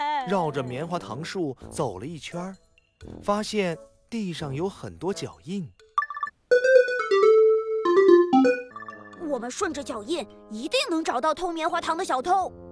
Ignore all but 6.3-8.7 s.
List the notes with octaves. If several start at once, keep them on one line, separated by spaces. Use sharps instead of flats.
B4
C5
B4
B4
A4
G4
A4
F4
G4
F4
C4
B4